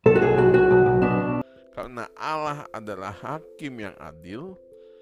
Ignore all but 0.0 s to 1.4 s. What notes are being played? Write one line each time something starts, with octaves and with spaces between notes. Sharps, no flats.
B1 A4
F#4
B1 G#4
B1 F#4
B1 F#4
B1
B1
B2 D4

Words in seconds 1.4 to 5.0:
karena Allah adalah hakim yang adil,